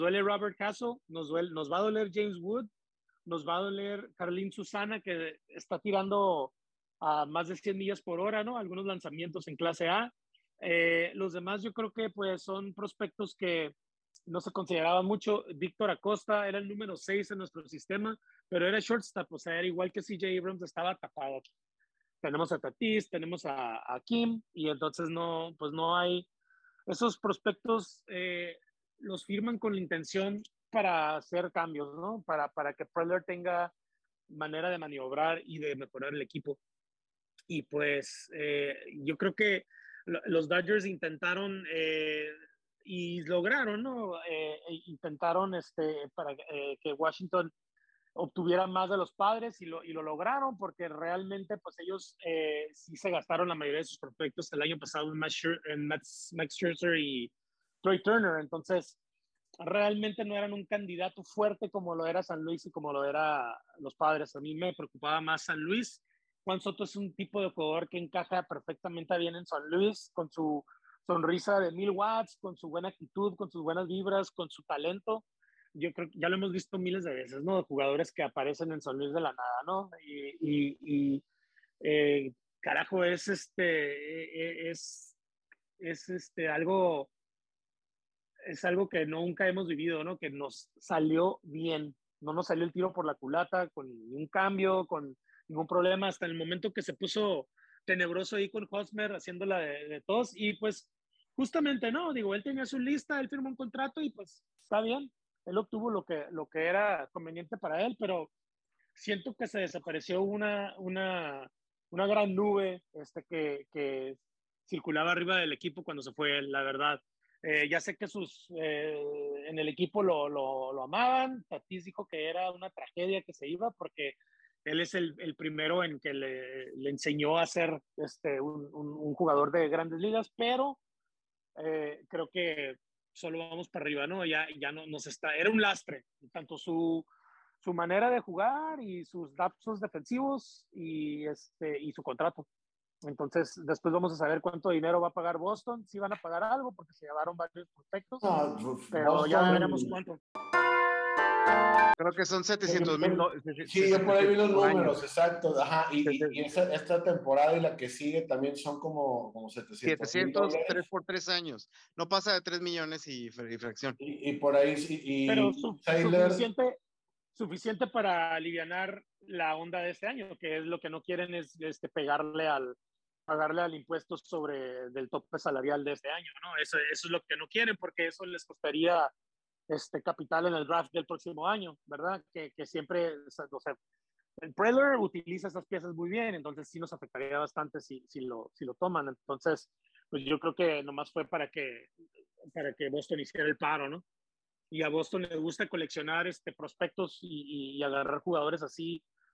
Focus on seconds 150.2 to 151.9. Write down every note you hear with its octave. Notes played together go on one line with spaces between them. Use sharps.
D6
F4 B4 F5
G4 A4 D5
A#2 G#3 F5 A5
G5 A5